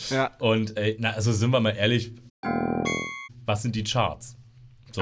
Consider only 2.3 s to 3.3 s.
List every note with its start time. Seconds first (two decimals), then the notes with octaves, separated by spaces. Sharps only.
2.43 E1 A#3 B3 G5
2.85 C#6 C7 C#7